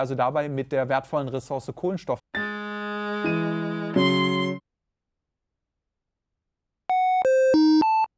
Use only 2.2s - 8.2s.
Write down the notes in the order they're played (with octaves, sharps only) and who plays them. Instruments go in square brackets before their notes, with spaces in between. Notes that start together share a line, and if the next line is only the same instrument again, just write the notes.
[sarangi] G#3 [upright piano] A6
[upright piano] E3 D#7
[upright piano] C#3 F#3 [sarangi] C6
[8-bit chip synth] F#5
C5
D#4
A5